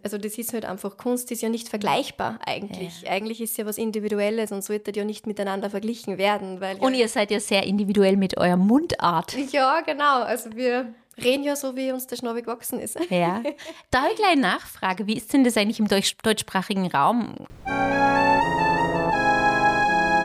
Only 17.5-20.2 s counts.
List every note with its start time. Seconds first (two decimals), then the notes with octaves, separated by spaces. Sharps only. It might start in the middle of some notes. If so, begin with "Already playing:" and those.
17.66 B2 F#3 A3 C#4 G5
17.91 G#5
18.15 A5
18.40 F2 C#3 E3 A#5
18.58 A5
18.76 A#5
18.94 A5
19.12 C3 D#3 G#3 C4 E4 G#5
19.85 F3 G#3 C4 E4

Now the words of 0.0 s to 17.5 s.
Also das ist halt einfach Kunst, ist ja nicht vergleichbar eigentlich. Ja. Eigentlich ist ja was Individuelles und sollte ja nicht miteinander verglichen werden. Weil und ihr seid ja sehr individuell mit eurer Mundart. Ja, genau. Also wir reden ja so, wie uns der Schnabel gewachsen ist. Ja. Da habe ich gleich eine Nachfrage. Wie ist denn das eigentlich im deutsch deutschsprachigen Raum?